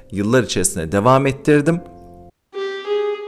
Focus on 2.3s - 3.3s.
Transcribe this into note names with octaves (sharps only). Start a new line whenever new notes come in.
G4
G#4